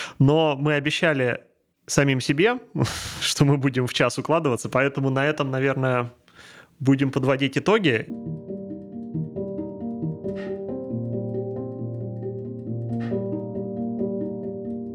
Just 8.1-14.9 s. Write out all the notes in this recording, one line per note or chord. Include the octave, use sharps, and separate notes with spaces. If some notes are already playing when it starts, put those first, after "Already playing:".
Already playing: G3 A#3 D#4
D#3
G3
D#4
A#3
D#3
G3
D#4
A#3
D#3
G3
G4
C4
A#2
G3
G4
C4
A#2
G3
G4
C4
A#2
A#3
G3
D#4
G3
A#3
G3
D#4
G3
A#3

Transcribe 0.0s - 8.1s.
но мы обещали самим себе, что мы будем в час укладываться, поэтому на этом, наверное, будем подводить итоги.